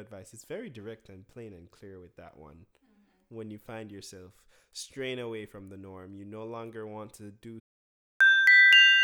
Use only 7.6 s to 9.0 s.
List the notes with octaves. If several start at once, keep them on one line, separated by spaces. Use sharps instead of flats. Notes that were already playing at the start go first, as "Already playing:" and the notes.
G6
B6
F7